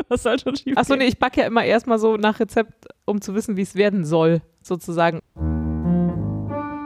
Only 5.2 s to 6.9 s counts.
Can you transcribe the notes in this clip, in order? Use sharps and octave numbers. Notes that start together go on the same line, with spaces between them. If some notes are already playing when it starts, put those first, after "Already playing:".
D#2
F3
G#1
D4